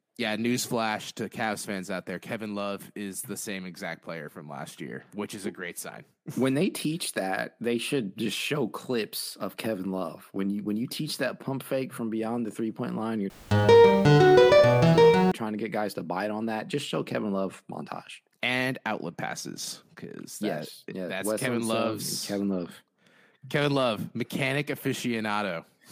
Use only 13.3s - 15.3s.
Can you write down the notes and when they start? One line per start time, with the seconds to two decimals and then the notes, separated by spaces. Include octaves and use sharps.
13.51 G#2
13.69 A#4
13.84 G3
14.05 D3
14.20 F#4
14.37 B4
14.52 D5
14.63 B2
14.82 E3
14.98 A#4
15.14 F#3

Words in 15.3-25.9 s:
trying to get guys to bite on that. Just show Kevin Love montage and outlet passes because that, yes, yeah, that's Kevin Love's Kevin Love. Kevin Love, mechanic aficionado,